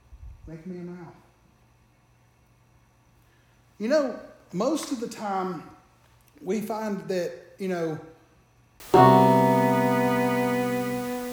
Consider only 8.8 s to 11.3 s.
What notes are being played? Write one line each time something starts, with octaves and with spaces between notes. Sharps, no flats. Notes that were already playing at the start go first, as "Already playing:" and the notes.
C2 B3 F#4 E5 A#5